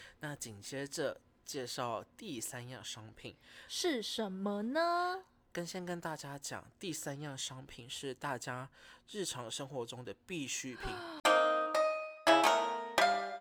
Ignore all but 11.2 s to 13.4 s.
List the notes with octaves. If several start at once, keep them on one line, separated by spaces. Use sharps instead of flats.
A#3 C4 D#4
D#5
C#3 E4
A3 B3 A#4
G3 F5